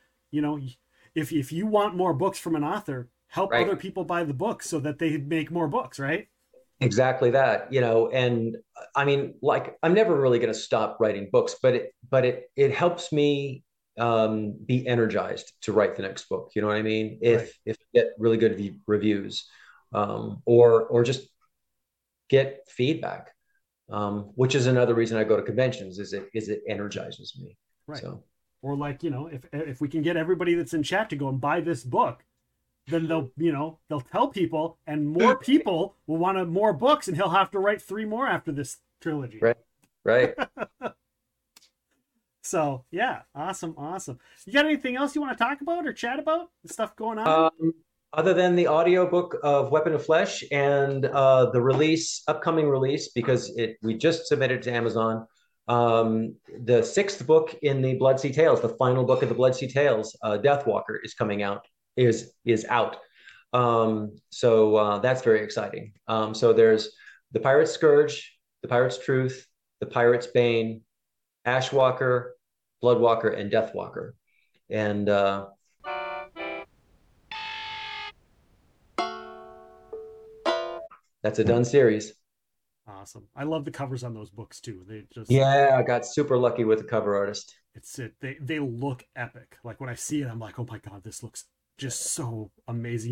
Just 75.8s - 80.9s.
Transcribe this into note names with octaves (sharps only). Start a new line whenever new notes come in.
F#3 F4 F#4 D5
E3 F3 G3 E4 D5
G#4 A5
A3 F#4 F5
A4
F3 F4 B4 D5 E5